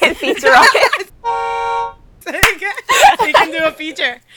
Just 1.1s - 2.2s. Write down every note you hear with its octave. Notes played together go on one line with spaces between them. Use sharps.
A#4 C#5 G5